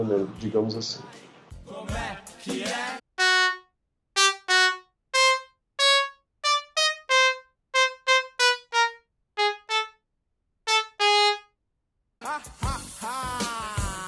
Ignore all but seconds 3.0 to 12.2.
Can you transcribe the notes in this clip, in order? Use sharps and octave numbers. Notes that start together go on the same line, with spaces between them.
F#4
G4
F#4
C5
C#5
D5
D#5
C5
C5
C5
B4
A#4
G#4
A4
A4
G#4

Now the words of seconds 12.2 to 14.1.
Ha, ha, ha.